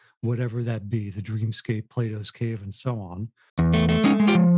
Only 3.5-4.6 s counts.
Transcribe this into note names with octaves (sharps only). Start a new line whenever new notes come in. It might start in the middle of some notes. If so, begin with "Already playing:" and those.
E2
A3
A3
G#3 C#4 D#4
G#3
F4 G4
F3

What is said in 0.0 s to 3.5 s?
whatever that be, the dreamscape, Plato's cave, and so on,